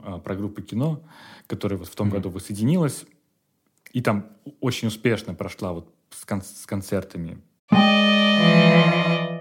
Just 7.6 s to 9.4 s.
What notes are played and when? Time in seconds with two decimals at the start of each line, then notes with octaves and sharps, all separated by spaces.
7.72 G#3 D5 D#5 G5
8.37 E3 F3